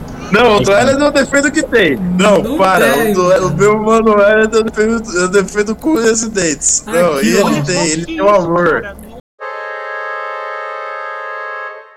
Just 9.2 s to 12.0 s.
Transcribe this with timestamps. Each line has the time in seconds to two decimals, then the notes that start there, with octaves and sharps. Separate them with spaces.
9.41 G#4 A4 C5 C#5 D#5